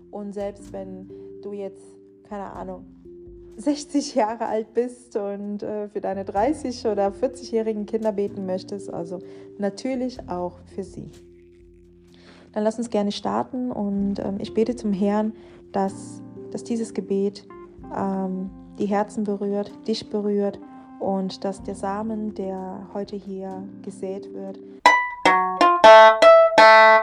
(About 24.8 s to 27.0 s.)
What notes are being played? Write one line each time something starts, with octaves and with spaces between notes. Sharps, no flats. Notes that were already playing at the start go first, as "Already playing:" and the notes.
B5
F#3
F4
A3
E5
A3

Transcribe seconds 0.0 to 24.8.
Und selbst wenn du jetzt, keine Ahnung, 60 Jahre alt bist und äh, für deine 30 oder 40-jährigen Kinder beten möchtest, also natürlich auch für sie. Dann lass uns gerne starten und ähm, ich bete zum Herrn, dass, dass dieses Gebet ähm, die Herzen berührt, dich berührt und dass der Samen, der heute hier gesät wird,